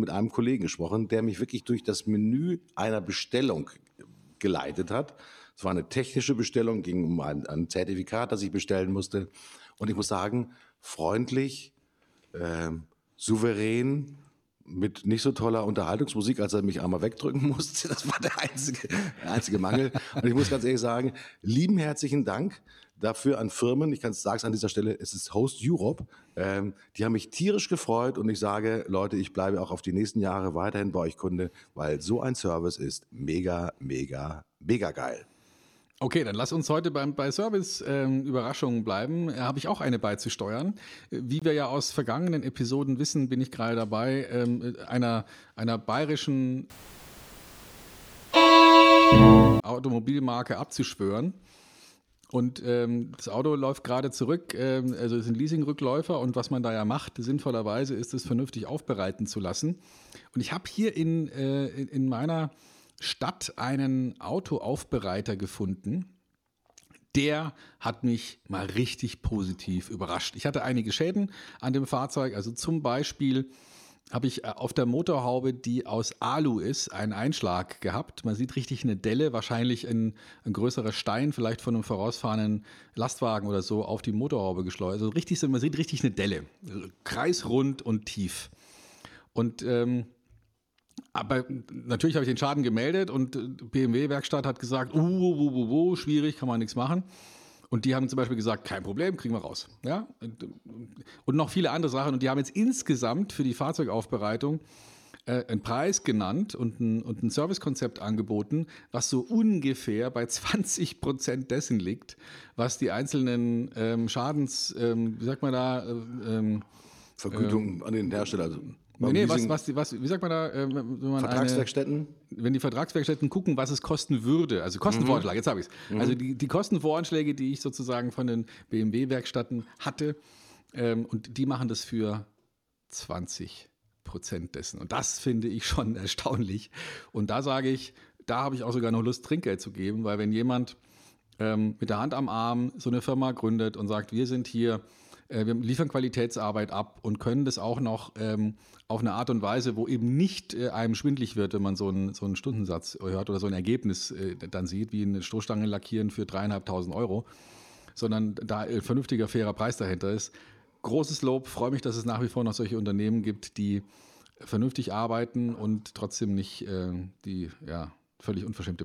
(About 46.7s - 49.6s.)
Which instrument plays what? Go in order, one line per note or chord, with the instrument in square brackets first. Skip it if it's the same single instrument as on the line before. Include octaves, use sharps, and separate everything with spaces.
[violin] E4 C#5
[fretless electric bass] C2 A2